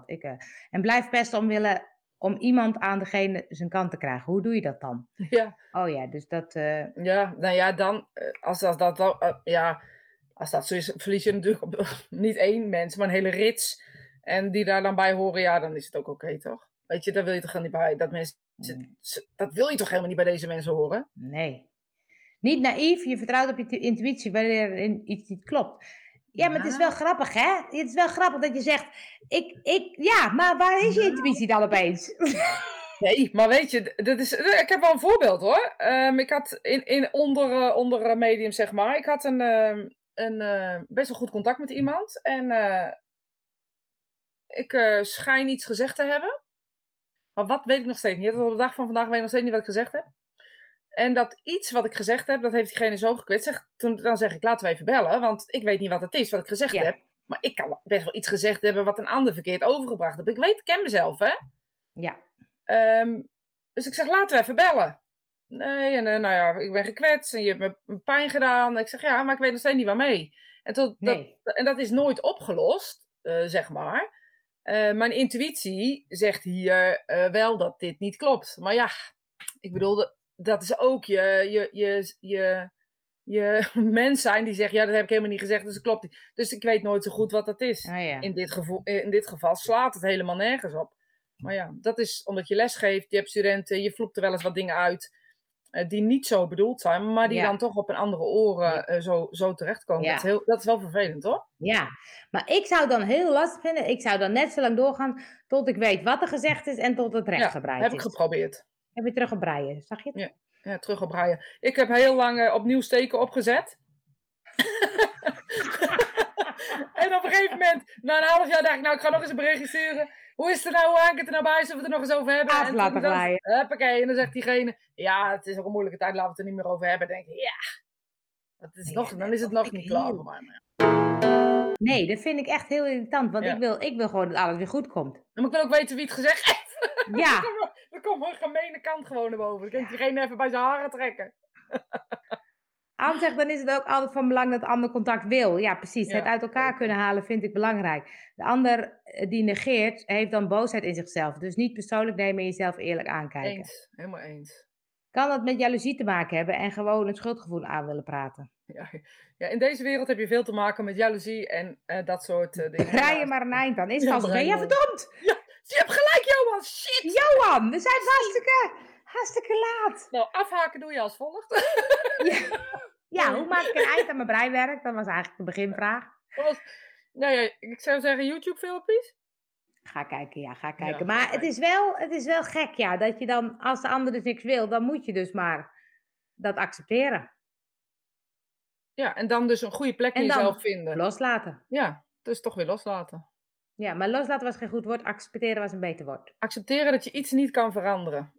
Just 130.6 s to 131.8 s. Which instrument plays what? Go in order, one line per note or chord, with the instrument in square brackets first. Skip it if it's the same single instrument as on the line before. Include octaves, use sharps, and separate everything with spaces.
[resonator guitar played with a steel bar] A#2 [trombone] E3 [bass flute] F4 [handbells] G#4 A4
[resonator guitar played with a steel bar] A3 [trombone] B3 [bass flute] G4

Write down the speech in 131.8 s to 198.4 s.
Nee, dat vind ik echt heel irritant. Want Ja. ik, wil, ik wil gewoon dat alles weer goed komt. Dan moet ik ook weten wie het gezegd heeft. Ja, Dan komt een gemene kant gewoon naar boven. Dan kan ik diegene even bij zijn haren trekken. Aan zegt, dan is het ook altijd van belang dat de ander contact wil. Ja, precies. Ja, het uit elkaar kunnen halen vind ik belangrijk. De ander eh, die negeert, heeft dan boosheid in zichzelf. Dus niet persoonlijk nemen en jezelf eerlijk aankijken. Eens, helemaal eens. Kan dat met jaloezie te maken hebben en gewoon een schuldgevoel aan willen praten? Ja, ja, in deze wereld heb je veel te maken met jaloezie en eh, dat soort eh, dingen. Rij je maar een eind aan. Is het al brei zover? Ja, verdomd! Je hebt gelijk, Johan! Shit! Johan, we zijn hartstikke, hartstikke laat. Nou, afhaken doe je als volgt. Ja, hoe maak ik een eind aan mijn breiwerk? Dat was eigenlijk de beginvraag. Was, nou ja, ik zou zeggen YouTube-filmpjes. Ga kijken, ja, ga kijken. Ja, maar ga het is, wel, het is wel gek, ja, dat je dan, als de ander dus niks wil, dan moet je dus maar dat accepteren. Ja, en dan dus een goede plek in jezelf vinden. Loslaten. Ja, dus toch weer loslaten. Ja, maar loslaten was geen goed woord, accepteren was een beter woord. Accepteren dat je iets niet kan veranderen.